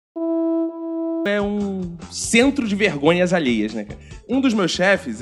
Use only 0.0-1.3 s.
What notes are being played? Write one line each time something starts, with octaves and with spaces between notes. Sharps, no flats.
E4
E4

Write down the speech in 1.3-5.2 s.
é um centro de vergonhas alheias, né, cara? Um dos meus chefes,